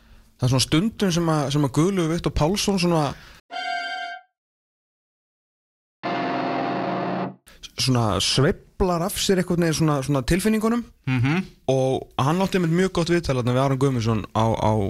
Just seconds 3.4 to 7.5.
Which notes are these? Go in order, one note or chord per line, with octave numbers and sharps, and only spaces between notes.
F5 F#5 G6
F#2 C3 D#3 F#3 C4 F4